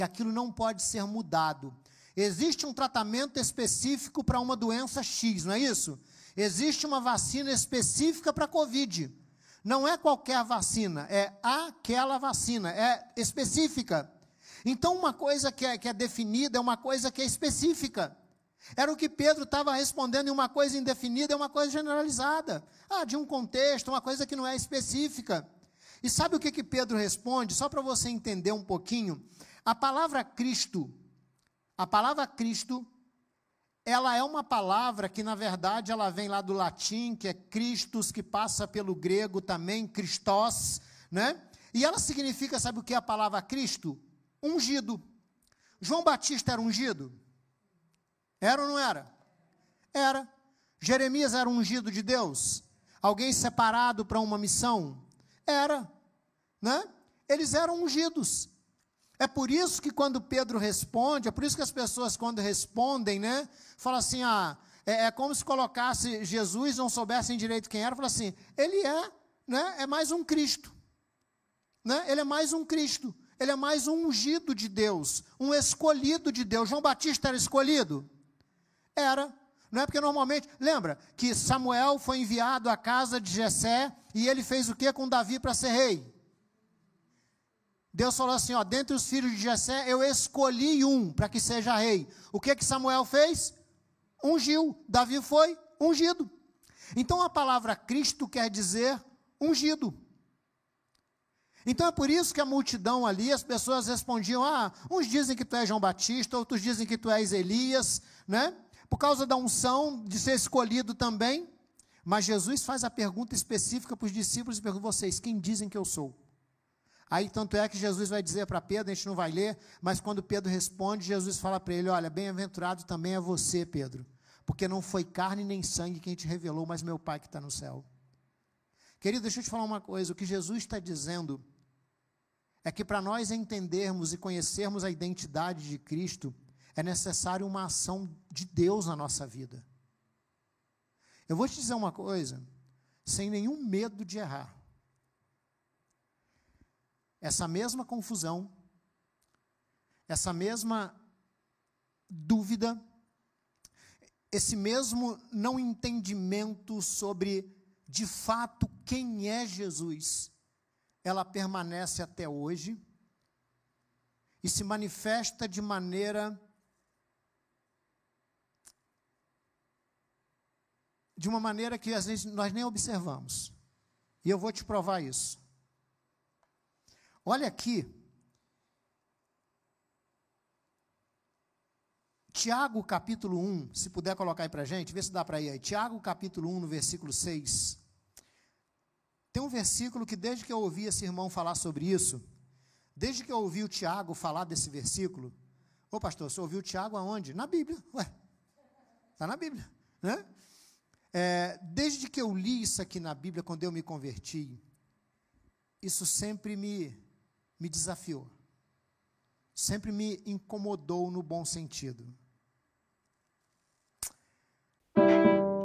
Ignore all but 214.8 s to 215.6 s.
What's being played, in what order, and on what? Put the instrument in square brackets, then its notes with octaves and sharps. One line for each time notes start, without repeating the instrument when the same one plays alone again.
[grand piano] G3 [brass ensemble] E4
[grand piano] G3